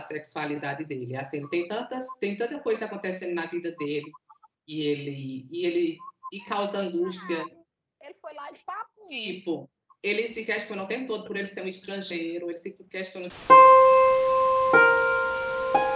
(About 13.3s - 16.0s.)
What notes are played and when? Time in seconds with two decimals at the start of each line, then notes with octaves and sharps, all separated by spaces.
13.50 C5
14.73 A#4
15.75 G#5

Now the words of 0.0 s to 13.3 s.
sexualidade dele. Assim, tem tantas, tem tanta coisa acontecendo na vida dele e ele e ele e causa angústia. Ele foi lá de papo. Tipo, ele se questiona o tempo todo por ele ser um estrangeiro, ele se questiona o